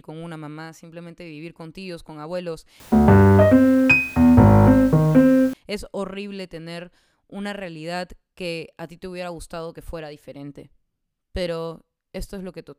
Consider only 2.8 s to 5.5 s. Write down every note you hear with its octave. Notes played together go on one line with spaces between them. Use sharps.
D2
G2
D#5
C4
D#7
E2
G#1
C4
D#3
C4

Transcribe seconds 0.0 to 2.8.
con una mamá, simplemente vivir con tíos, con abuelos.